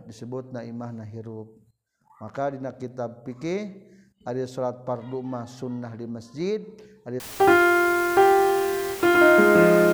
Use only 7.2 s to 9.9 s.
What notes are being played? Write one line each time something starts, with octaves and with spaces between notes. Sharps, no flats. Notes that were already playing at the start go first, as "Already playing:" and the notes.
G4
F4
G4
F4
F4
D#4
G#3
F3